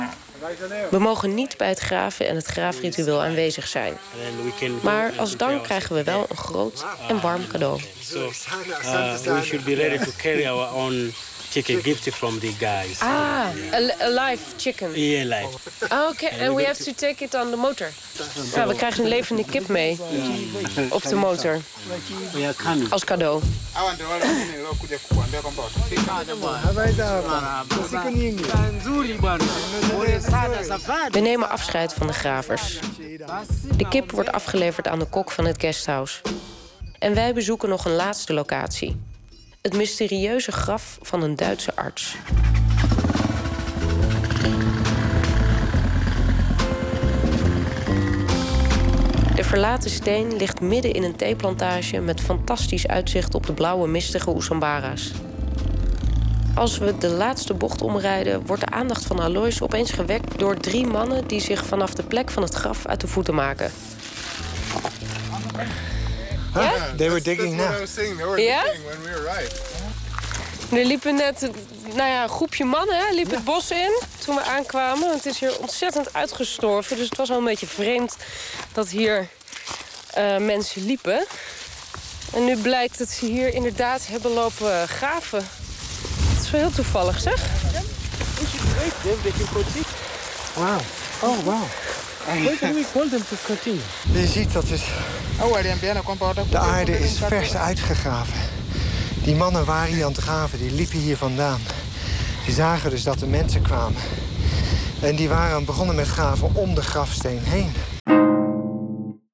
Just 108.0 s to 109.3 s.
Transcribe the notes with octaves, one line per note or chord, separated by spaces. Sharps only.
C#2 A2 D#4 C5